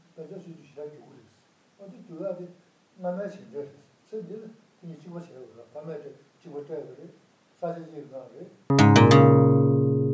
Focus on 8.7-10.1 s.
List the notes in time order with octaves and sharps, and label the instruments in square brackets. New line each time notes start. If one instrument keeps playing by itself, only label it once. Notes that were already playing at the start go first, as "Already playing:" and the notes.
Already playing: [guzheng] C#3
G#2
A#2
C#3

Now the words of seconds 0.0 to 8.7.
pē jā shī chī shirā kī wū rī sī wā tī kī wā tī ngā mē chī rī sī sī dī rī kī chī wā chī rā wā rā pā mē tē chī wā chā yā rī sācī jī kā rī